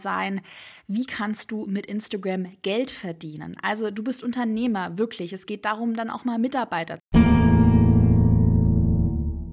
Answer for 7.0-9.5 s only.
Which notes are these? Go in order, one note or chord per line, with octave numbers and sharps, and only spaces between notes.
D1 E2 A2 A#3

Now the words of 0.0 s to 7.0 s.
sein, wie kannst du mit Instagram Geld verdienen? Also du bist Unternehmer, wirklich. Es geht darum, dann auch mal Mitarbeiter